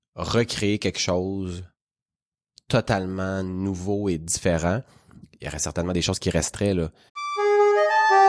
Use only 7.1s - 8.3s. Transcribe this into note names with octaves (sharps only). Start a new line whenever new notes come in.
D6
G#4
G#4
D#5
A5
G4